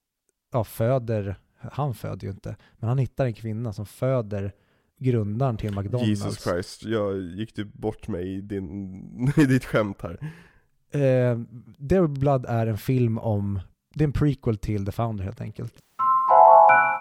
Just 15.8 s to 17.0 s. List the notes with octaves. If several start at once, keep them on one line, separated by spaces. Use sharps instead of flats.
C6 E6
C5 E5 F#5 G#5 A5 B5
G#5 C#6
E6 F#6 D7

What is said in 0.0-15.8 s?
ja, föder, han föder ju inte, men han hittar en kvinna som föder grundaren till McDonalds. Jesus Christ, jag gick du bort mig i, din, i ditt skämt här. Eh, Be Blood är en film om, det är en prequel till The Founder helt enkelt.